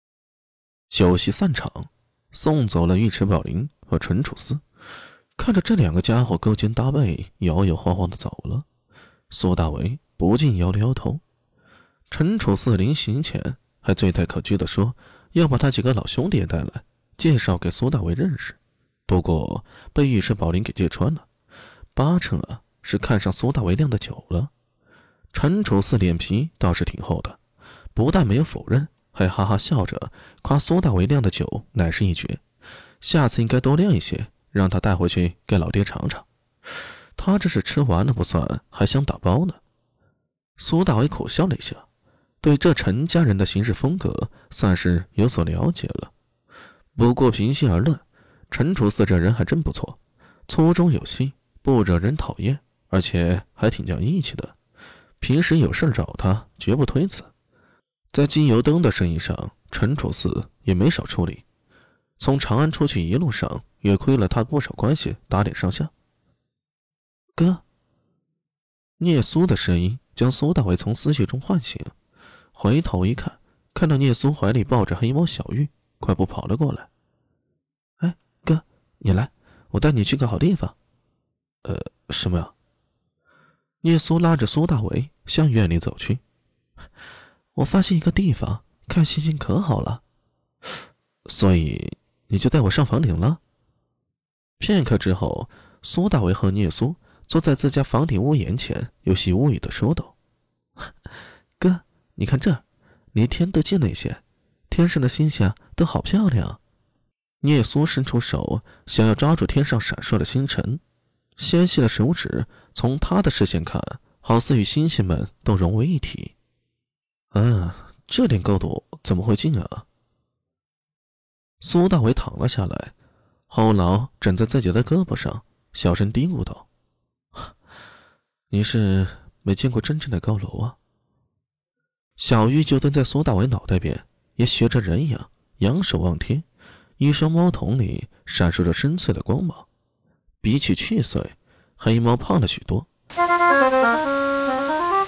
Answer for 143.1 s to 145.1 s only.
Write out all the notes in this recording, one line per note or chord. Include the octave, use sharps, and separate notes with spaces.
F4 F5
F4 F5
F4 F5
C#4 C#5
C4 C5
C4 C5
A#3 A#4
D#4
C#4
C4
C#4
D#4
F4
G4